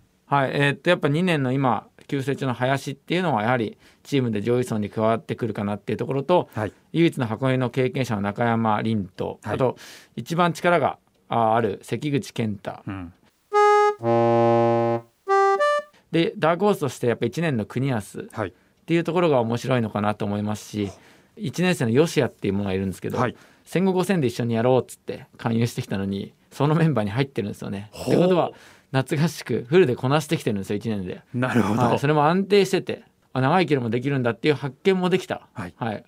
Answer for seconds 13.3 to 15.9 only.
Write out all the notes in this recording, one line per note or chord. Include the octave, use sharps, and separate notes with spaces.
G#4
A#2
G4
D5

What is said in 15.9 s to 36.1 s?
でダークホースとしてやっぱ1年の国安っはい。ていうところが面白いのかなと思いますし 1年生の吉谷っていうものがいるんですけど、はい。戦後5000で一緒にやろうっつって勧誘してきたのにそのメンバーに入ってるんですよね。ってことは 夏合宿フルでこなしてきてるんですよ1年で。なるほど、はい、それも安定しててあ長いキロもできるんだっていう発見もできた、はい。